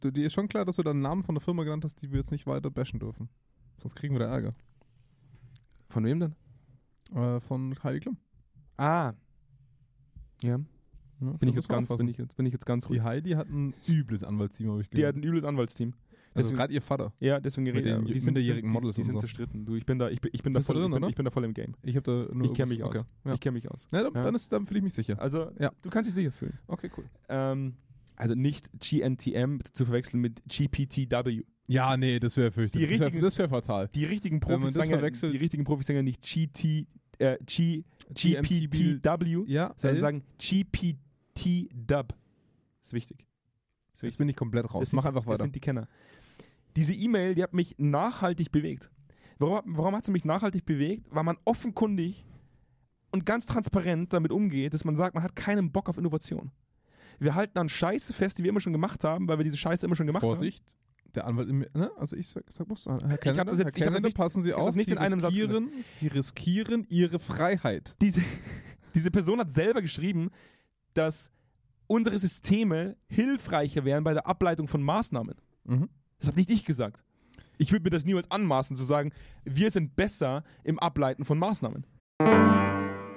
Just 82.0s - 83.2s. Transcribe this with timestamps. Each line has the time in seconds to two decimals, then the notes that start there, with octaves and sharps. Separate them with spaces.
82.20 D#3
82.26 A3
82.32 G2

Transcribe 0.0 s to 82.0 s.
du, du, dir ist schon klar, dass du deinen Namen von der Firma genannt hast, die wir jetzt nicht weiter bashen dürfen. Sonst kriegen wir da Ärger. von wem denn? Äh, von Heidi Klum. Ah. Ja. Ja, Bin ich, das jetzt ganz, aufpassen. bin, ich jetzt, bin ich jetzt ganz ruhig. Die Heidi hat ein übles Anwaltsteam, habe ich Die hat gehört. ein übles Anwaltsteam. also deswegen- gerade ihr Vater. Ja, deswegen geredet. den Die sind, minderjährigen die, Models die, sind so. zerstritten. Du, ich bin da, ich bin, ich bin da voll, drin, ich, bin, ich bin da voll im Game. Ich habe da nur Ich kenne mich aus. Okay. Ja. Ich kenne mich aus. Dann, Ja. dann fühle ich mich sicher. Also, Ja. du kannst dich sicher fühlen. Okay, cool. Ähm, also nicht GNTM zu verwechseln mit GPTW. Ja, nee, das wäre fürchterlich. Die Das wäre das wär fatal. Die richtigen Wenn man Profis das sagen ja, verwechselt- die richtigen Profis sagen ja nicht GT, äh, G. GPTW, Ja, sondern sagen GPT-Dub. Ist wichtig. Ist Jetzt bin ich komplett raus. Das sind, Mach einfach Das weiter. sind die Kenner. Diese E-Mail, die hat mich nachhaltig bewegt. Warum, hat- warum hat sie mich nachhaltig bewegt? Weil man offenkundig und ganz transparent damit umgeht, dass man sagt, man hat keinen Bock auf Innovation. Wir halten an Scheiße fest, die wir immer schon gemacht haben, weil wir diese Scheiße immer schon gemacht Vorsicht. Der Anwalt, im, ne? also ich sag, sag bloß, Herr hab Kennedy, das jetzt- Herr ich hab das Kennedy, nicht- passen Sie ich auf, nicht Sie in einem Satz riskieren, Sie riskieren Ihre Freiheit. haben. Diese, diese Person hat selber geschrieben, dass unsere Systeme hilfreicher wären bei der Ableitung von Maßnahmen. Mhm. Das habe nicht ich gesagt. Ich würde mir das niemals anmaßen zu sagen, wir sind besser im Ableiten von Maßnahmen.